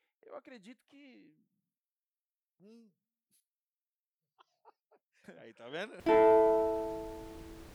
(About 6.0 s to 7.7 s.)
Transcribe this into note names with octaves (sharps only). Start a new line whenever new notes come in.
E4 A4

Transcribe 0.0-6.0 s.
eu acredito que hum, Aí, tá vendo?